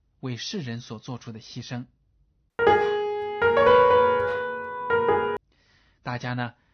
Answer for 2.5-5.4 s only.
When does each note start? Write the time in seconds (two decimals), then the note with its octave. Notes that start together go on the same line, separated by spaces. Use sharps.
2.59 A#4
2.67 G#4
3.42 A#4
3.57 C#5
3.66 B4
3.90 B4
4.90 A#4
5.08 G#4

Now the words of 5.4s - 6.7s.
大家呢，